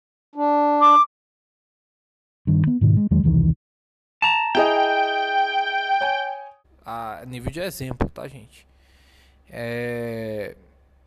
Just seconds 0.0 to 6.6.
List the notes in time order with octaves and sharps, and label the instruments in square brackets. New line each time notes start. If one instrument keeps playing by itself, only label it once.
[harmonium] D4
[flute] D6
[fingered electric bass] G2 D#3
B3
G#2 B2 D#3
G#3
E2 D#3 F#3 G#3
E1 C2 D#3 E3
[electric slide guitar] A5 A#5
[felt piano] E4 G#4 D#5 [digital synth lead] G5
[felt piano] C#5 G#5